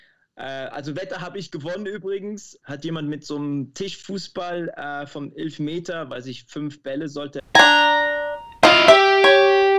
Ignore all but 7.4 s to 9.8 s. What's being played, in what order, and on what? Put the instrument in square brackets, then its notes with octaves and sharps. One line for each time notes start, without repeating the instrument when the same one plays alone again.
[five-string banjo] D4 G#5 [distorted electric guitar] A#5
[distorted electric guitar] E4 F5 [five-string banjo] F4 D#5
[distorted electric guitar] G4 [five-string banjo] E5
[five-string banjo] C#5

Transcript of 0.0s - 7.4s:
äh, also Wetter habe ich gewonnen übrigens. Hat jemand mit so einem Tischfußball äh, vom 11 Meter, weiß ich, fünf Bälle sollte